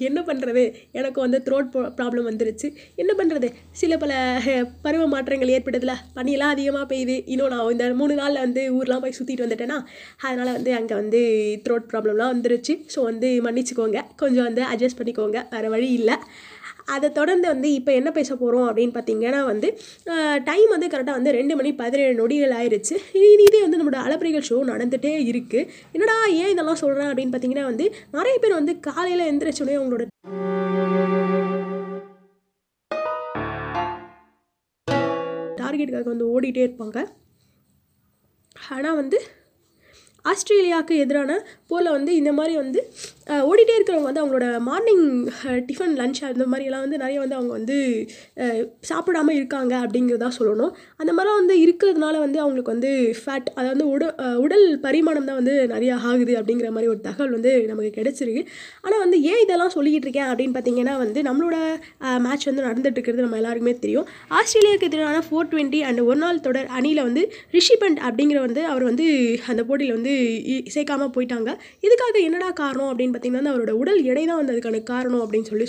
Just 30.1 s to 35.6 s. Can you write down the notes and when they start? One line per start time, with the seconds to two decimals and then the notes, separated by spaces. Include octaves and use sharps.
30.29 F#3 G4
32.91 D#5
33.05 B4 A#5 D#6
33.35 D2 A2
33.75 F3
34.88 E3 C#4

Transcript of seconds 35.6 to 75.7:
டார்கெட்டுக்காக வந்து ஓடிட்டே இருப்பாங்க. ஆனால் வந்து ஆஸ்திரேலியாவுக்கு எதிரான போரில் வந்து இந்த மாதிரி வந்து ஓடிட்டே இருக்கிறவங்க வந்து அவங்களோட மார்னிங் டிஃபன் லன்ச் அந்த மாதிரியெல்லாம் வந்து நிறைய வந்து அவங்க வந்து சாப்பிடாமல் சாப்பிடாம இருக்காங்க அப்படிங்கிறதா சொல்லணும். அந்த மாதிரிலாம் வந்து இருக்கிறதுனால வந்து அவங்களுக்கு வந்து ஃபேட் அதாவது உட உடல் பரிமாணம் தான் வந்து நிறையா ஆகுது அப்படிங்கிற மாதிரி ஒரு தகவல் வந்து நமக்கு கிடச்சிருக்கு. ஆனால் வந்து ஏன் இதெல்லாம் சொல்லிக்கிட்டு இருக்கேன் அப்படின்னு பார்த்தீங்கன்னா வந்து நம்மளோட மேட்ச் வந்து நடந்துட்டு இருக்கிறது நம்ம எல்லாருக்குமே தெரியும். ஆஸ்திரேலியாவுக்கு எதிரான ஃபோர் டுவெண்ட்டி அண்ட் ஒரு நாள் தொடர் அணியில் வந்து ரிஷி பண்ட் அப்படிங்கிற வந்து அவர் வந்து அந்த போட்டியில் வந்து இ- போயிட்டாங்க. இதுக்காக என்னடா காரணம் அப்படின்னு பார்த்திங்கன்னா வந்து அவரோட உடல் எடை தான் வந்து அதுக்கான காரணம் அப்படின்னு சொல்லி